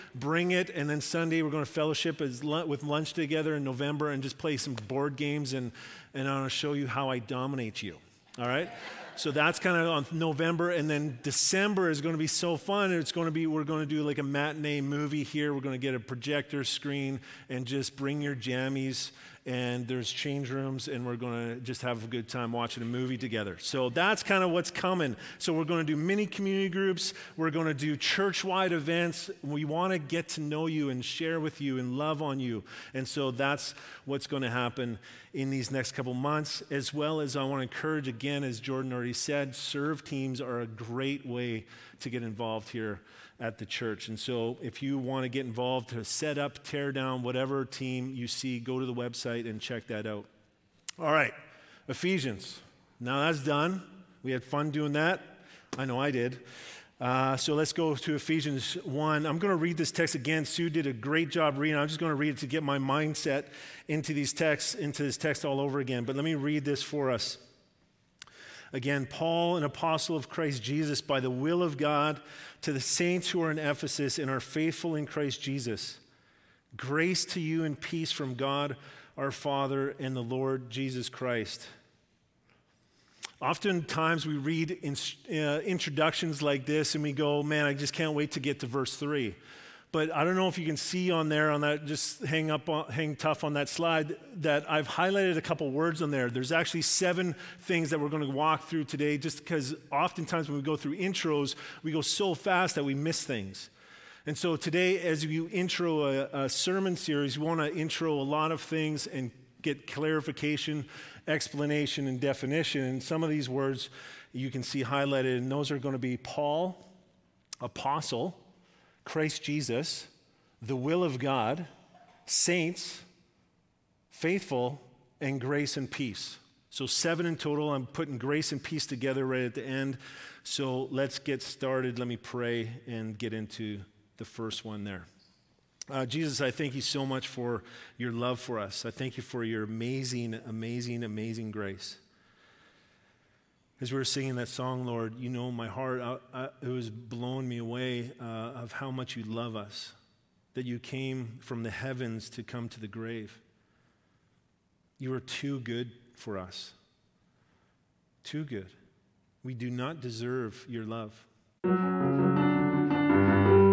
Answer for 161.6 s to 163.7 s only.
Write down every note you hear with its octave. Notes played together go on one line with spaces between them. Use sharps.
F#3
C#4
C#3
F#3
D4
D3
D3
D4
G2
G2
G3